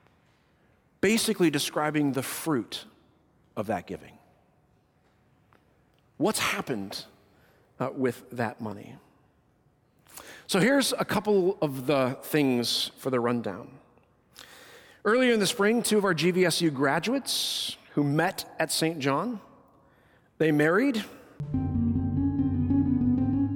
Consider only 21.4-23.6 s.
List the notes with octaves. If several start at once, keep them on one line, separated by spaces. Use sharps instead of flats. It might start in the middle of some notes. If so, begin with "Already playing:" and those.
Already playing: D3
F#2 C4
F#2 A#3
D3 C4
D3 C#4
F#2 C4
B3
D3
C#4
D3 B3
G#2 B3
G#2 C4
C#4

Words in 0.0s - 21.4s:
basically describing the fruit of that giving. What's happened uh, with that money? So here's a couple of the things for the rundown. Earlier in the spring, two of our GVSU graduates who met at St. John, they married